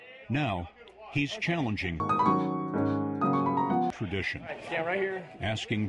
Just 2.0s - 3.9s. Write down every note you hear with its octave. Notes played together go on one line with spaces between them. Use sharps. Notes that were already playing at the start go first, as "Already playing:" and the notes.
Already playing: G#2 D#3 A#3 C#6
D#6
B5
D#3 F#3 C#4 C#6
G#2 D#3 G#3 C#4
C#3 F#3 A#3 C#4 D#6
C#6
B5
A#5
F3 B3 F4 F#5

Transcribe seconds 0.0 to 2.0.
Now, he's challenging